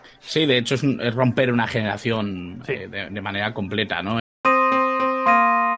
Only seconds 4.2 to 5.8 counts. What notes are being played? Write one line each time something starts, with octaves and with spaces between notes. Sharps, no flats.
C4 C6 D#6 A#6 D#7
C4
C4
A#3 C6 D#6 A#6 D#7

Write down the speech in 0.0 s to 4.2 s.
Sí, de hecho es, romper una generación eh, de, manera completa, ¿no?